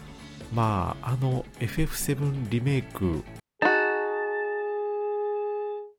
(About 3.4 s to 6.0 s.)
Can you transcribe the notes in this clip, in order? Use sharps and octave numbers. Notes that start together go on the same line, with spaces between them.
D#4 F#4 G#4 A5